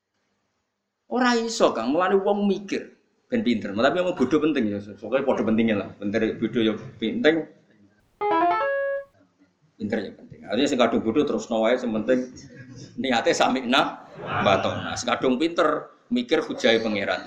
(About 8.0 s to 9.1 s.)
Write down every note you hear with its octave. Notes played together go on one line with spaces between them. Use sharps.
G#4
E4
F4
A4
C#5